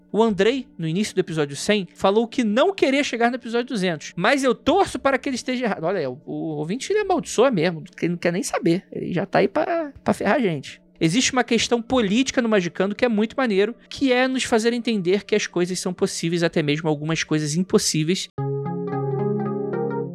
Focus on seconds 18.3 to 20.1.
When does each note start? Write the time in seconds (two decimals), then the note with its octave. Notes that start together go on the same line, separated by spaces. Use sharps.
18.38 C#3 G#4
18.66 F3 G#4
18.87 G4
18.92 C#3 G#4
19.11 G4
19.19 G#3 G#4
19.40 G4
19.45 C#3 G#4
19.73 F3 G4 A#4
19.90 A#4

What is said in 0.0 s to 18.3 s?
O Andrei, no início do episódio 100, falou que não queria chegar no episódio 200, mas eu torço para que ele esteja errado. Olha, o, o ouvinte ele amaldiçoa mesmo, que ele não quer nem saber. Ele já tá aí pra ferrar a gente. Existe uma questão política no Magicando que é muito maneiro, que é nos fazer entender que as coisas são possíveis, até mesmo algumas coisas impossíveis,